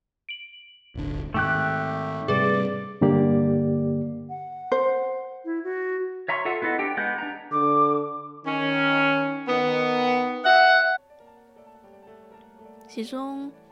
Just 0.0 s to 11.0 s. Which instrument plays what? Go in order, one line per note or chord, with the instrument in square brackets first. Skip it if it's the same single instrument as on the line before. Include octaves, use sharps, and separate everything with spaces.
[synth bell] D7 F#7
[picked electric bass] D1 G1 D3
[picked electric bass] G#2 D#3 [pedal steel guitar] A3 G4 F#6
[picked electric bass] G#2 C3 G3 [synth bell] G#4 B4 [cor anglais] D5
[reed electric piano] G2 D3 A#3 G4 D5
[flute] F#5
[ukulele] C5
[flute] E4
F#4
[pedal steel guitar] C#5 E5 A#5 C6 C#6
F4 A4 E5 F#5
B3 E4 A4 D#5
D4 G4 G5
G#3 B3 F#5 G6
D4 A#5
[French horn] D3 [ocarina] D6
[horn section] D#3 C#4
D#3 B3
E5 F#5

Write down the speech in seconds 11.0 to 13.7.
其中